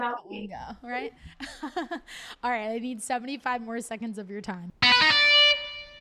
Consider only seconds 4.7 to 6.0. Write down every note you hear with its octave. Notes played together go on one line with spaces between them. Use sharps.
B3
B4
D#4
D5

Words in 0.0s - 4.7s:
Go, right? All right. I need 75 more seconds of your time.